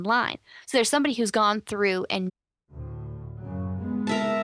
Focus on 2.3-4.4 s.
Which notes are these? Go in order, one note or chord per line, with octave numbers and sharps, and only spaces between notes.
D2 A2
F#2 C#3 F#3
G2 G#3 B3
A#4 E5 A5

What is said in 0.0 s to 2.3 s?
line. So there's somebody who's gone through and